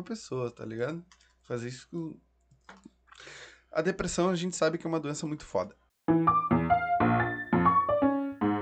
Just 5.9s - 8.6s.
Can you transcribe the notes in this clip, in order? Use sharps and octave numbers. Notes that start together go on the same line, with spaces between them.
E3
D6
E2
F5
A#1
A6
F2
C#6
D5
C#4
G#2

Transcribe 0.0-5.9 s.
pessoa, tá ligado? Fazer isso com... A depressão, a gente sabe que é uma doença muito foda.